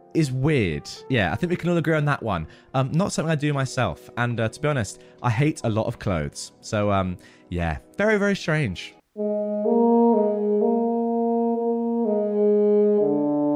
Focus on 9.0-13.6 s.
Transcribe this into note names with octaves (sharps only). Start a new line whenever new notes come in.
G#3
A#3
G#3
A#3
A#3
G#3
D3